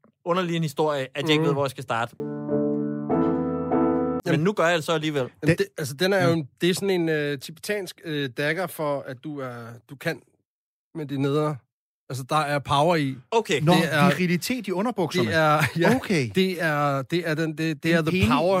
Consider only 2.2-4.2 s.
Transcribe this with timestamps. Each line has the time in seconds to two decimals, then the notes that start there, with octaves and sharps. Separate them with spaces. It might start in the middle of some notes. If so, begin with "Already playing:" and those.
Already playing: D3 A3 D4
2.49 D3 A3 D4
3.09 F2 E3 B3 E4 A4
3.71 F2 E3 B3 E4 A4